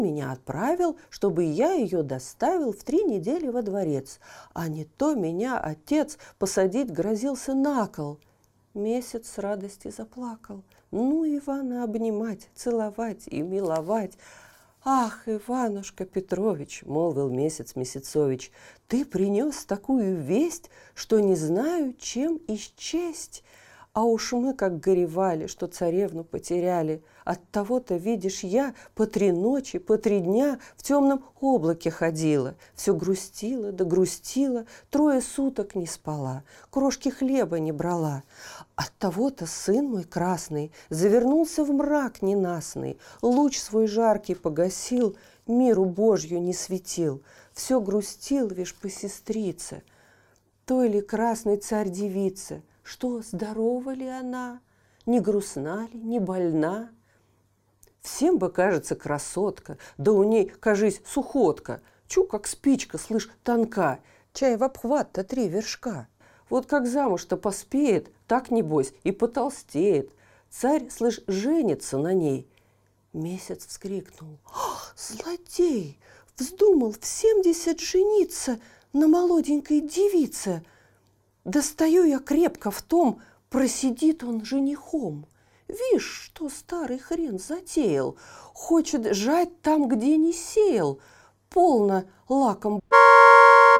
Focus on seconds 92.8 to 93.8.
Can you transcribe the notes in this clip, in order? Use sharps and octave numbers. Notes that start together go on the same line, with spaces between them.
A#4 C#5 C6